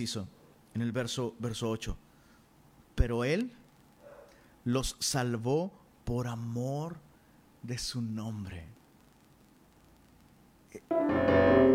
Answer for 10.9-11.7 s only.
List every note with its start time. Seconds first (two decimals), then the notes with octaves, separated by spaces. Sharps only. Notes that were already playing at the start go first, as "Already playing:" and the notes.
10.91 E4
11.00 D4
11.09 F#1 C4
11.27 F#1 B3
11.46 C3 C4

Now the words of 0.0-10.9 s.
hizo en el verso, verso 8. Pero Él los salvó por amor de su nombre. E,